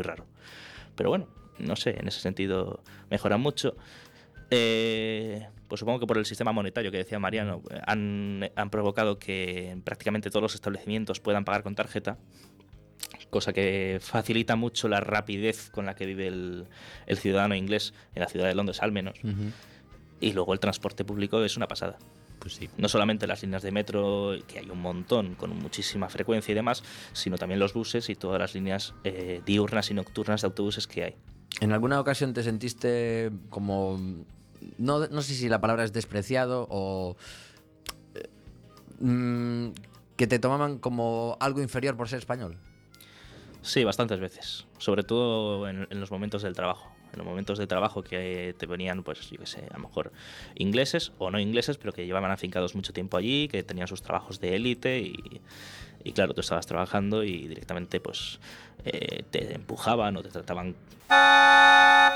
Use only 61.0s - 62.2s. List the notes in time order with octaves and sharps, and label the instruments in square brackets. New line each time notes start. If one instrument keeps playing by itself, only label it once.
[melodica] C#4 F#5 A5 D#6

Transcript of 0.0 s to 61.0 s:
raro. Pero bueno, no sé, en ese sentido mejora mucho. Eh, pues supongo que por el sistema monetario que decía Mariano, han, han provocado que prácticamente todos los establecimientos puedan pagar con tarjeta cosa que facilita mucho la rapidez con la que vive el, el ciudadano inglés en la ciudad de Londres al menos. Y luego el transporte público es una pasada. Pues sí. No solamente las líneas de metro, que hay un montón con muchísima frecuencia y demás, sino también los buses y todas las líneas eh, diurnas y nocturnas de autobuses que hay. ¿En alguna ocasión te sentiste como... No, no sé si la palabra es despreciado o... eh, mm, que te tomaban como algo inferior por ser español? Sí, bastantes veces. Sobre todo en, los momentos del trabajo. En los momentos de trabajo que te venían, pues, yo qué sé, a lo mejor ingleses o no ingleses, pero que llevaban afincados mucho tiempo allí, que tenían sus trabajos de élite y, y claro, tú estabas trabajando y directamente, pues, eh, te empujaban o te trataban,